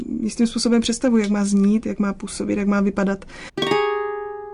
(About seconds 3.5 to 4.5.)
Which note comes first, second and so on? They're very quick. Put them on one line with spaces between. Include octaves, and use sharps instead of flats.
G4 C#6 A#5 G#4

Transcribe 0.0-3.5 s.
jistým způsobem představuji, jak má znít, jak má působit, jak má vypadat.